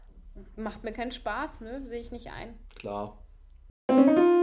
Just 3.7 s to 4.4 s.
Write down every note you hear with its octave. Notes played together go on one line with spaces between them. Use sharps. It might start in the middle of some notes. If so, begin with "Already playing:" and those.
C4
C#4
D#4
F4